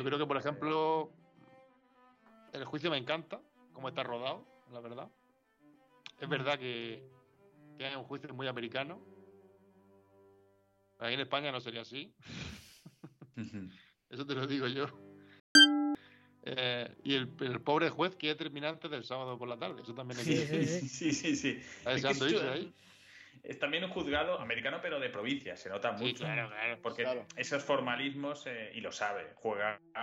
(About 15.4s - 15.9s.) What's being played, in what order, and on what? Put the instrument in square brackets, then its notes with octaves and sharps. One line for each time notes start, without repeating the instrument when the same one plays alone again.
[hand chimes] D4 [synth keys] G6